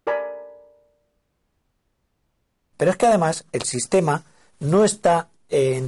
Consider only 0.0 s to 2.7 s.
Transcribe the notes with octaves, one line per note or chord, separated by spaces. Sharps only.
A4 A#4 D5 G#5 A#5 B5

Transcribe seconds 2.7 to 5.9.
Pero es que además el sistema no está en